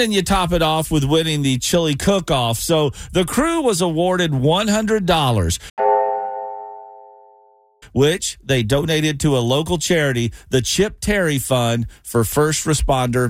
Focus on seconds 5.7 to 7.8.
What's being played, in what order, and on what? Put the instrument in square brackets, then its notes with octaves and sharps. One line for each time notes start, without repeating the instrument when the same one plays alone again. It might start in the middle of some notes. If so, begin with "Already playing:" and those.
[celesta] G#4 C5 E5 G5 A5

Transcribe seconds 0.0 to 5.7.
then you top it off with winning the chili cook off. So the crew was awarded $100,